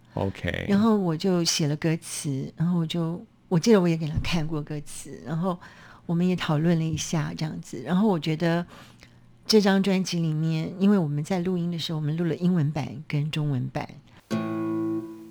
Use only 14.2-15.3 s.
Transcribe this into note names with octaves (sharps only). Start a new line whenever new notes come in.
A2 E3